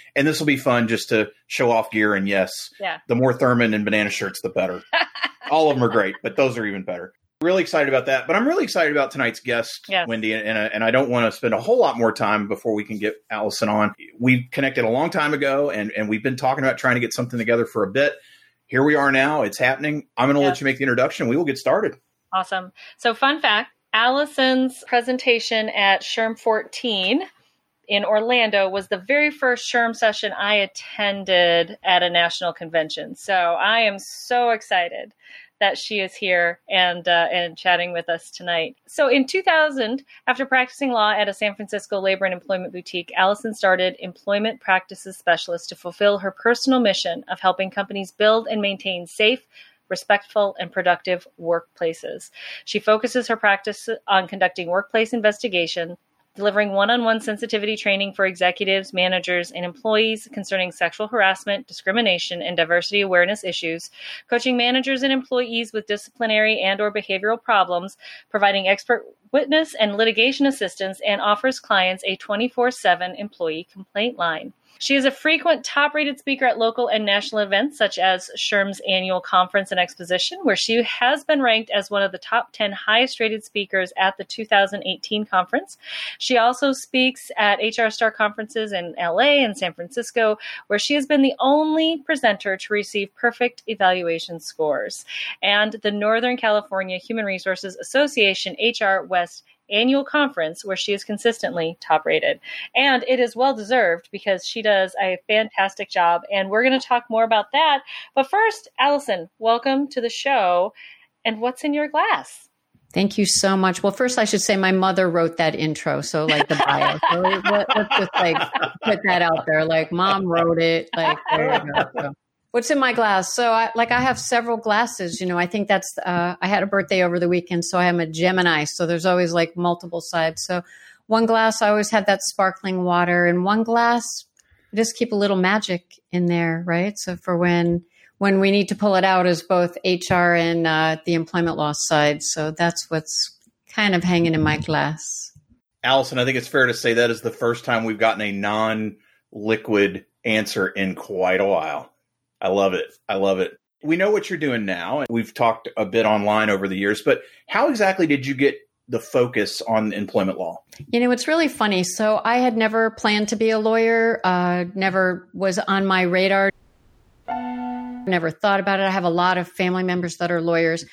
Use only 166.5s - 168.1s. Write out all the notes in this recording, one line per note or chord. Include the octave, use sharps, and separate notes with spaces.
B3 F5 F#5 A5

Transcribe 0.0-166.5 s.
And this will be fun just to show off gear. And yes, yeah. the more Thurman and banana shirts, the better. All of them are great, but those are even better. Really excited about that. But I'm really excited about tonight's guest, yes. Wendy, and, and I don't want to spend a whole lot more time before we can get Allison on. We connected a long time ago, and, and we've been talking about trying to get something together for a bit. Here we are now. It's happening. I'm going to let you make the introduction. We will get started. Awesome. So, fun fact Allison's presentation at SHRM 14 in Orlando was the very first SHRM session I attended at a national convention. So I am so excited that she is here and uh, and chatting with us tonight. So in 2000, after practicing law at a San Francisco labor and employment boutique, Allison started Employment Practices Specialist to fulfill her personal mission of helping companies build and maintain safe, respectful, and productive workplaces. She focuses her practice on conducting workplace investigation, delivering one on one sensitivity training for executives, managers, and employees concerning sexual harassment, discrimination, and diversity awareness issues, coaching managers and employees with disciplinary and or behavioral problems, providing expert witness and litigation assistance, and offers clients a 24 7 employee complaint line. She is a frequent top rated speaker at local and national events such as SHRM's annual conference and exposition, where she has been ranked as one of the top 10 highest rated speakers at the 2018 conference. She also speaks at HR Star conferences in LA and San Francisco, where she has been the only presenter to receive perfect evaluation scores. And the Northern California Human Resources Association HR West annual conference where she is consistently top rated. And it is well deserved because she does a fantastic job. And we're going to talk more about that. But first, Allison, welcome to the show. And what's in your glass? Thank you so much. Well, first I should say my mother wrote that intro, so like the bio. So let, us just like put that out there. Like mom wrote it. Like there you go. So What's in my glass? So, I, like, I have several glasses. You know, I think that's. Uh, I had a birthday over the weekend, so I am a Gemini. So there's always like multiple sides. So, one glass, I always had that sparkling water, and one glass, I just keep a little magic in there, right? So for when when we need to pull it out is both HR and uh, the employment law side. So that's what's kind of hanging in my glass. Allison, I think it's fair to say that is the first time we've gotten a non-liquid answer in quite a while. I love it. I love it. We know what you're doing now. And we've talked a bit online over the years, but how exactly did you get the focus on employment law? You know, it's really funny. So I had never planned to be a lawyer, uh, never was on my radar,